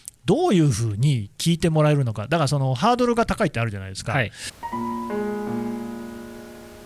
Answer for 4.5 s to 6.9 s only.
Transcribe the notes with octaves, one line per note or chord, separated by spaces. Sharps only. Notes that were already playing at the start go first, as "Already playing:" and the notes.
A#5
A#2 B5
G#3
A#2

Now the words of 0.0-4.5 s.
どういうふうに聞いてもらえるのか、だからそのハードルが高いってあるじゃないですか、はい、